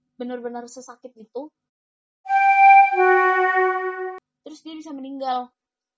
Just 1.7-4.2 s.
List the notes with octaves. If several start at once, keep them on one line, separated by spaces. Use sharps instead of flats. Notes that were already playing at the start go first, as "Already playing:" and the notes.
G5
F#4